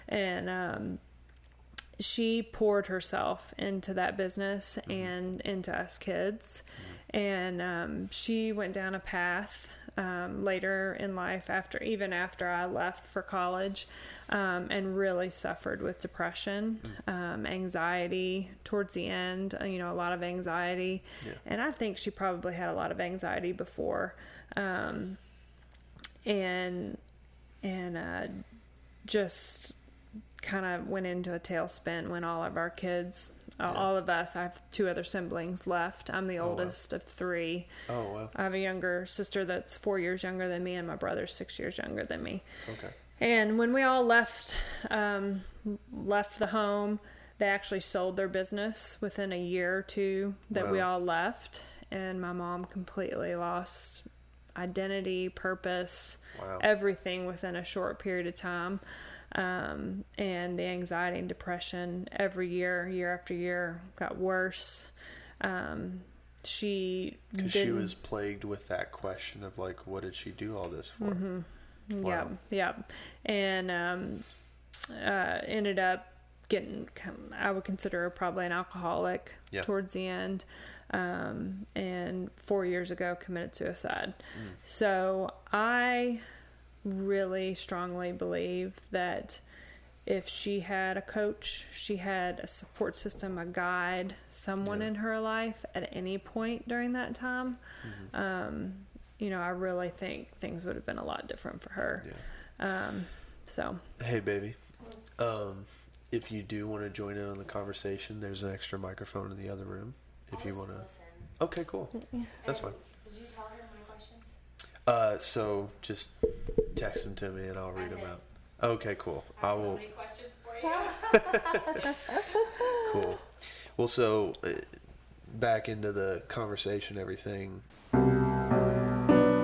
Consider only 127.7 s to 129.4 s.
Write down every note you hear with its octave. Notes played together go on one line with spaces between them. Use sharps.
C2 B2 G3
B1 B2 G3
B2 F#3 B3 D4